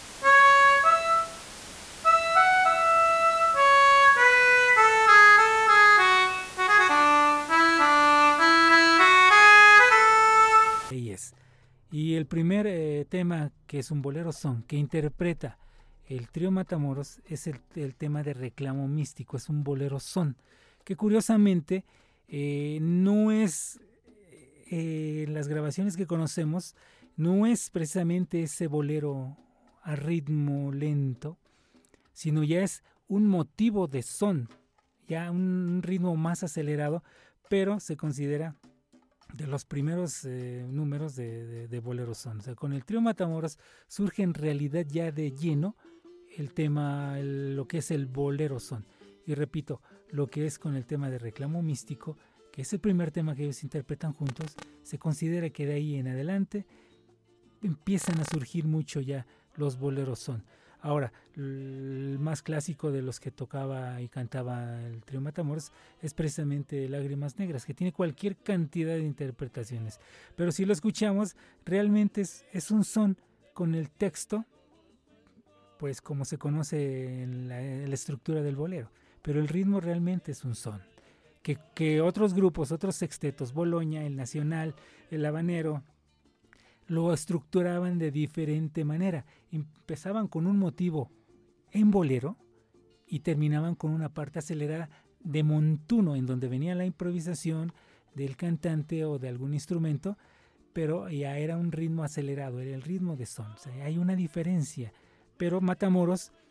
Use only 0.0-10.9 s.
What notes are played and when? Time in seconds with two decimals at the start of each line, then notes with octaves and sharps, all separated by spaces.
0.24 C#5
0.84 E5
2.05 E5
2.36 F#5
2.65 E5
3.56 C#5
4.17 B4
4.77 A4
5.07 G#4
5.38 A4
5.68 G#4
5.98 F#4
6.58 F#4
6.68 G#4
6.79 F#4
6.89 D4
7.49 E4
7.79 D4
8.39 E4
8.69 E4
8.99 F#4
9.30 G#4
9.79 B4
9.91 A4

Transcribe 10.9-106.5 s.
ahí es. Y el primer eh, tema que es un bolero son, que interpreta el trío Matamoros, es el, tema de reclamo místico, es un bolero son, que curiosamente eh, no es eh, las grabaciones que conocemos no es precisamente ese bolero a ritmo lento, sino ya es un motivo de son, ya un ritmo más acelerado, pero se considera de los primeros eh, números de, bolero son. Con el trío Matamoros surge en realidad ya de lleno el tema, lo que es el bolero son. Y repito, lo que es con el tema de reclamo místico que es el primer tema que ellos interpretan juntos, se considera que de ahí en adelante empiezan a surgir mucho ya los boleros son. Ahora, el más clásico de los que tocaba y cantaba el trío Matamoros es precisamente Lágrimas Negras, que tiene cualquier cantidad de interpretaciones. Pero si lo escuchamos, realmente es, es un son con el texto, pues como se conoce en la, en la estructura del bolero. Pero el ritmo realmente es un son que, otros grupos, otros sextetos, Boloña, el Nacional, el Habanero, lo estructuraban de diferente manera. Empezaban con un motivo en bolero y terminaban con una parte acelerada de montuno, en donde venía la improvisación del cantante o de algún instrumento, pero ya era un ritmo acelerado, era el ritmo de son. hay una diferencia, pero Matamoros